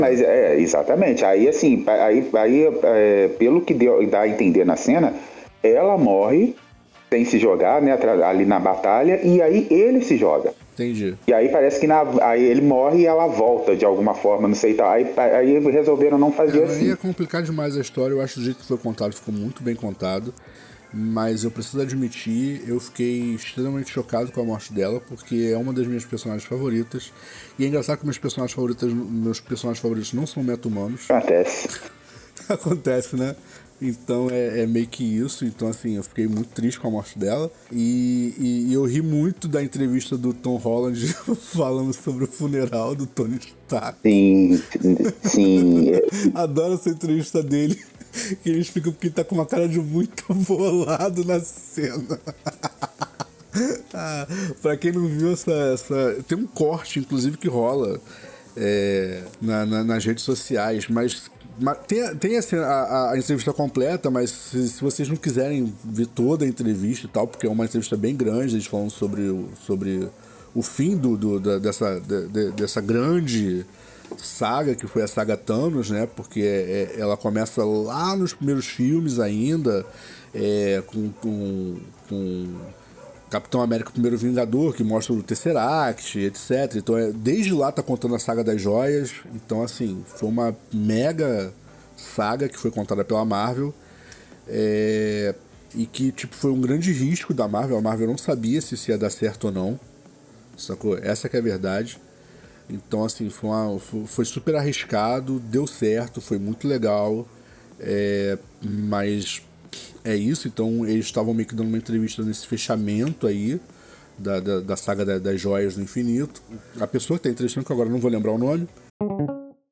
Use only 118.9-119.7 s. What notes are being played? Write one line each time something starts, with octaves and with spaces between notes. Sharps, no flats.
G#3
G3
D3
C#4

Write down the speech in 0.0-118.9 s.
Mas é, exatamente. Aí assim, aí, aí é, pelo que deu, dá a entender na cena, ela morre sem se jogar, né? Ali na batalha, e aí ele se joga. Entendi. E aí parece que na, aí ele morre e ela volta de alguma forma, não sei tal. Aí, aí resolveram não fazer é, assim. Aí é complicar demais a história, eu acho que o jeito que foi contado ficou muito bem contado. Mas eu preciso admitir, eu fiquei extremamente chocado com a morte dela, porque é uma das minhas personagens favoritas. E é engraçado que meus personagens favoritos, meus personagens favoritos não são meta-humanos. Acontece. Acontece, né? Então é, é, meio que isso. Então, assim, eu fiquei muito triste com a morte dela. E, e, e, eu ri muito da entrevista do Tom Holland falando sobre o funeral do Tony Stark. Sim, sim. Adoro essa entrevista dele. Que ele explica porque tá com uma cara de muito bolado na cena. ah, pra quem não viu essa, essa. Tem um corte, inclusive, que rola. É, na, na, nas redes sociais, mas tem, tem assim, a, a, entrevista completa, mas se, se, vocês não quiserem ver toda a entrevista e tal, porque é uma entrevista bem grande, eles falam sobre o, sobre o fim do, do da, dessa, de, dessa grande saga que foi a saga Thanos, né? Porque é, é, ela começa lá nos primeiros filmes ainda, é, com, com, com Capitão América Primeiro Vingador, que mostra o Tesseract, etc. Então, é, desde lá tá contando a saga das joias. Então, assim, foi uma mega saga que foi contada pela Marvel. É, e que, tipo, foi um grande risco da Marvel. A Marvel não sabia se isso ia dar certo ou não. Sacou? Essa que é a verdade. Então, assim, foi, uma, foi super arriscado, deu certo, foi muito legal. É, mas é isso, então eles estavam meio que dando uma entrevista nesse fechamento aí da, da, da saga da, das joias do infinito. A pessoa que está entrevistando, que agora não vou lembrar o nome,